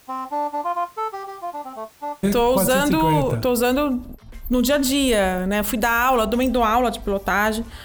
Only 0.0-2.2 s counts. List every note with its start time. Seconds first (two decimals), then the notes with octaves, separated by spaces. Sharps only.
0.09 C4
0.31 D4
0.53 D4
0.64 F4
0.76 F4
0.97 A4
1.13 G4
1.27 G4
1.42 F4
1.54 D4
1.65 C4
1.76 A3
2.02 D4